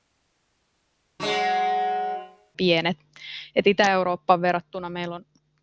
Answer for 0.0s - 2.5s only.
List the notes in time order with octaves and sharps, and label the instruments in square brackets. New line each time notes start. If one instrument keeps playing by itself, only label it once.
[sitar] F#3 G#3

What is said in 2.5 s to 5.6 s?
pienet. Et Itä-Eurooppaan verrattuna meillä on